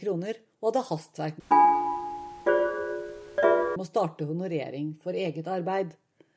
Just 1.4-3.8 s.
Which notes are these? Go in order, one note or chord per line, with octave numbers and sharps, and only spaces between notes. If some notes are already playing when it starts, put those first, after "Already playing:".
D4 F4 A4 G#5 B5
F4 G#4 C5 D5
D5
F4 G#4 B4 E5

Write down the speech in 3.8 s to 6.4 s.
med å starte honorering for eget arbeid.